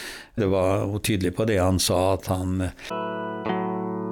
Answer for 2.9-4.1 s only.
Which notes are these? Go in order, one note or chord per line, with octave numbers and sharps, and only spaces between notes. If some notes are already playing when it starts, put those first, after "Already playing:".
Already playing: A2 F#3 B4 E5
A2 F#3